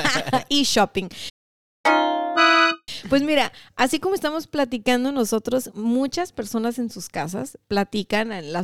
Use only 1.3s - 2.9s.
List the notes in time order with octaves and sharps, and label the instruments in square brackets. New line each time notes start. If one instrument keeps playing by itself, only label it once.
[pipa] C#4 D#4 F4
[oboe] E4 [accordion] D#6 F#6